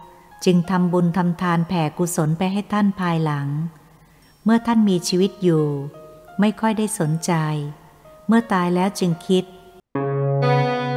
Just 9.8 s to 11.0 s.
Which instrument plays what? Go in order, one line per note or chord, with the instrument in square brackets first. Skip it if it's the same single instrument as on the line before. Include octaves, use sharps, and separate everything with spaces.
[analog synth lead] C#3
[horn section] B3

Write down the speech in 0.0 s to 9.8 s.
จึงทำบุญทำทานแผ่กุศลไปให้ท่านภายหลังเมื่อท่านมีชีวิตอยู่ไม่ค่อยได้สนใจเมื่อตายแล้วจึงคิด